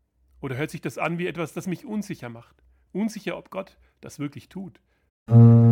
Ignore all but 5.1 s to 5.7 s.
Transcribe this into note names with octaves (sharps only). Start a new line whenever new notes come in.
A#2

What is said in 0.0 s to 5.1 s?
Oder hört sich das an wie etwas, das mich unsicher macht? Unsicher, ob Gott das wirklich tut,